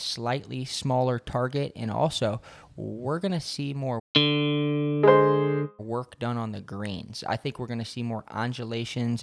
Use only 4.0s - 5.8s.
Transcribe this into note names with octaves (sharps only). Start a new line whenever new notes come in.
D3
G#3 C5